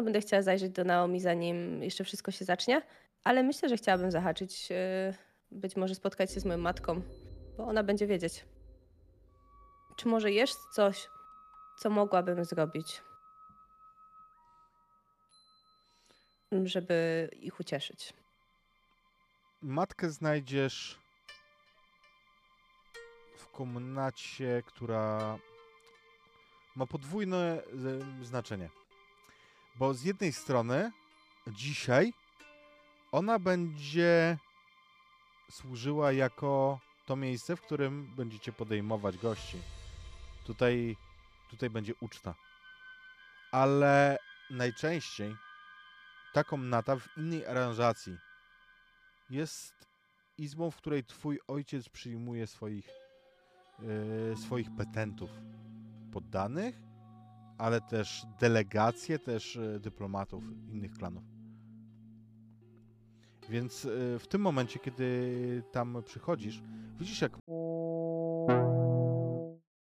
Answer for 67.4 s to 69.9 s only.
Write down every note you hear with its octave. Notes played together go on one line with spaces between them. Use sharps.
E3
B2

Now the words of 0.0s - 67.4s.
będę chciała zajrzeć do Naomi, zanim jeszcze wszystko się zacznie, ale myślę, że chciałabym zahaczyć, e, być może spotkać się z moją matką, bo ona będzie wiedzieć. Czy może jest coś, co mogłabym zrobić, żeby ich ucieszyć? Matkę znajdziesz w komnacie, która ma podwójne e, znaczenie. Bo z jednej strony dzisiaj ona będzie służyła jako to miejsce, w którym będziecie podejmować gości. Tutaj, tutaj będzie uczta. Ale najczęściej ta komnata w innej aranżacji jest izbą, w której twój ojciec przyjmuje swoich, yy, swoich petentów, poddanych, ale też delegacje, też yy, dyplomatów innych klanów. Więc yy, w tym momencie, kiedy tam przychodzisz, widzisz jak